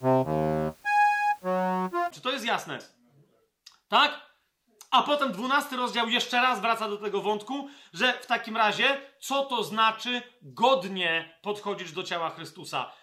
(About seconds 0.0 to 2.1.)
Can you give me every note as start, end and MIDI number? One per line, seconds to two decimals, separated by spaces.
0.03 0.22 48
0.24 0.68 39
0.85 1.31 80
1.44 1.86 54
1.93 2.07 65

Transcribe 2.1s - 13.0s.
Czy to jest jasne? Tak? A potem dwunasty rozdział jeszcze raz wraca do tego wątku, że w takim razie, co to znaczy godnie podchodzić do ciała Chrystusa?